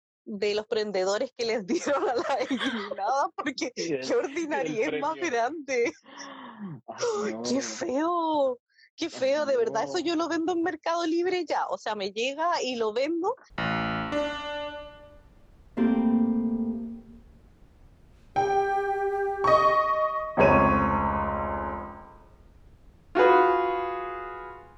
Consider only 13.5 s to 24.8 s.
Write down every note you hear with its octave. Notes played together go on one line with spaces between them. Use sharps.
A1
D4
A2 A#3 C4 G4
G4 G5
D#5 C#6
F1 C#2 C4 C#5 D#7
F4 F#4 G#4 B4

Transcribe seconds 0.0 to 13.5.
de los prendedores que les dieron a la eliminada, porque qué ordinaria es más grande. ¡Qué feo! Qué feo, de verdad, eso yo lo vendo en Mercado Libre ya, o sea, me llega y lo vendo,